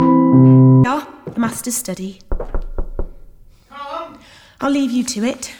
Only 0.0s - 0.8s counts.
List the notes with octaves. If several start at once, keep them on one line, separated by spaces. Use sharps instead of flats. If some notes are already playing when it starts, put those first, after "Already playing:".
Already playing: E3 C4 B5
C3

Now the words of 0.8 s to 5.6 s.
are, the master's study. Come. I'll leave you to it